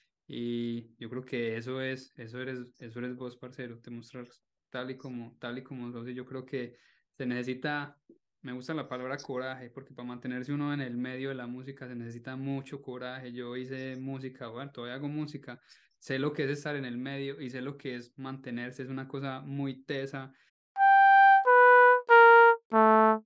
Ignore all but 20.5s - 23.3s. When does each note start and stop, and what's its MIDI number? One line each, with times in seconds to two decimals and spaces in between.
20.79 21.41 79
21.47 21.97 71
22.10 22.51 70
22.73 23.13 57